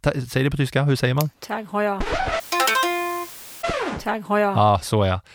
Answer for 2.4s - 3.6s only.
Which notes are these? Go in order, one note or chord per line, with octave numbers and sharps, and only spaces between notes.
F4
C4
A3
C5
F4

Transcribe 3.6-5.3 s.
Tag jag. Ja, så ja.